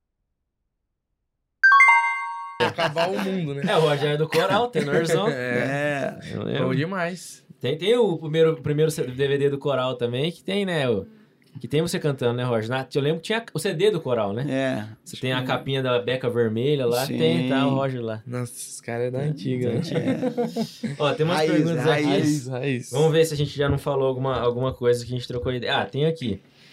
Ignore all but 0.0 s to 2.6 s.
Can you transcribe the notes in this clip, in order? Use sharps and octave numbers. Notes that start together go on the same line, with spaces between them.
G6
C#6
C7
A#5